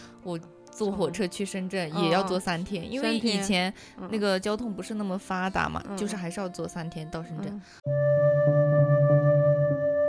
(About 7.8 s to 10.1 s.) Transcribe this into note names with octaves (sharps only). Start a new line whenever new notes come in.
C#3 D5
D3
D3
D3
C#3
D3
C#4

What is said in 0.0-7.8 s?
我坐火车去深圳也要坐三天，因为以前那个交通不是那么发达嘛，就是还是要坐三天到深圳。